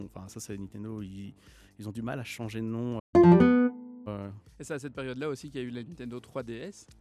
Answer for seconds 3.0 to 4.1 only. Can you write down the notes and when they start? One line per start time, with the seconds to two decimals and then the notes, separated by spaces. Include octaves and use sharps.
3.15 F4
3.23 F3
3.32 G3
3.40 B3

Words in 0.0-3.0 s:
Enfin, ça, c'est Nintendo. Ils, ils ont du mal à changer de nom.